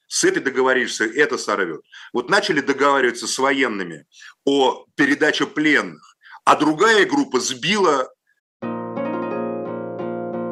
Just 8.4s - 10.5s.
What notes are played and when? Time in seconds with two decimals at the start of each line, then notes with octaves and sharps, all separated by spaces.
8.62 A#2 F3 D#4
8.96 A#2 F3 C#4
9.05 D#4
9.13 F4
9.22 D#4
9.30 A#2 F3 G#4
9.65 A#2 F3
9.99 A#2 F3 F4
10.33 A#2 F3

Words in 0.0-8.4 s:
С этой договоришься, это сорвет. Вот начали договариваться с военными о передаче пленных, а другая группа сбила